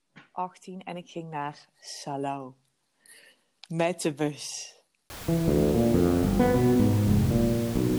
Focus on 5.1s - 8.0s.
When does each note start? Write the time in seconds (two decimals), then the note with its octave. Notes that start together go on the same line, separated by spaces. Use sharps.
5.28 E3
5.48 D2
5.74 A#2
5.94 F2
6.23 G1
6.39 B3
6.54 B2
6.79 G#2
7.07 F1
7.30 A#2
7.75 B1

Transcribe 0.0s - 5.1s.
18 en ik ging naar Salau. Met de bus.